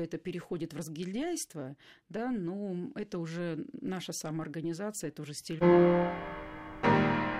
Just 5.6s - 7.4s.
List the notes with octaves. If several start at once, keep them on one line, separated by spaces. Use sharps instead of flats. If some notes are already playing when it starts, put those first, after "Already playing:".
Already playing: G#1 G2 D#3 F3 G3
A#1 G#2 D#3 G3 A#3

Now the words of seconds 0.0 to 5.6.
это переходит в разгильдяйство, да, но это уже наша самоорганизация, это уже стиль